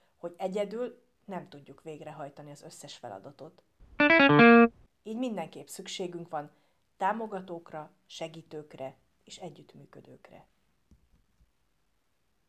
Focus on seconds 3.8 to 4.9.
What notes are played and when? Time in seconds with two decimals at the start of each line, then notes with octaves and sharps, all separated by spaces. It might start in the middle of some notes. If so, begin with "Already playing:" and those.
4.00 D4
4.10 E4
4.19 C#4
4.29 D3
4.39 A#3